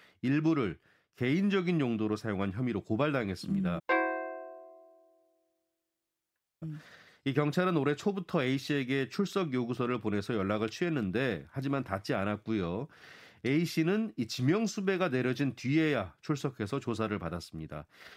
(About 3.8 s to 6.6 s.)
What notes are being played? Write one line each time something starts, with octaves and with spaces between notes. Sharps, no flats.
E4 F#4 C5